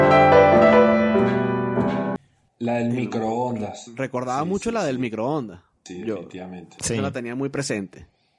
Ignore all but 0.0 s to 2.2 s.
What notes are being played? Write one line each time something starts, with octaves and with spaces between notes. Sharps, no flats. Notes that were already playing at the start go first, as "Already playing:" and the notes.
Already playing: F2 D3 G3 C5 E5
E5 G5
B4 D5
A2 F3 D5
E5
B4 D5
B2 G3
E2 C3 G3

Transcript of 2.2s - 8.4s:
La del microondas. Recordaba Sí, mucho sí, la sí. del microondas. Sí, Yo definitivamente. Sí. esa la tenía muy presente.